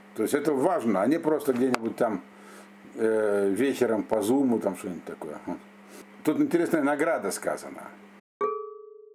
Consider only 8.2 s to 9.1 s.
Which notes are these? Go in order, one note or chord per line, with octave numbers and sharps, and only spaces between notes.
G#4 A4